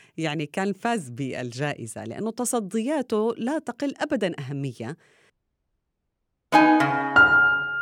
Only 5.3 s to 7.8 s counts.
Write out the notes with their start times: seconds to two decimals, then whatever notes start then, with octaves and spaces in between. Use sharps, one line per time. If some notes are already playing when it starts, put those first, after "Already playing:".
6.52 B3 D#4 G#5
6.80 C#3
7.16 F6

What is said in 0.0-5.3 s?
يعني كان فاز بالجائزة لأنه تصدياته لا تقل ابدا أهمية.